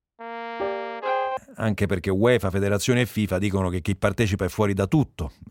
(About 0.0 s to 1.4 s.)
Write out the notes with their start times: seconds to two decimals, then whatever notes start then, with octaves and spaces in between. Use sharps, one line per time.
0.21 A#3
0.60 G4 D5
1.02 G#4 C5 G5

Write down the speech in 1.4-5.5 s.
anche perché UEFA, Federazione e FIFA dicono che chi partecipa è fuori da tutto,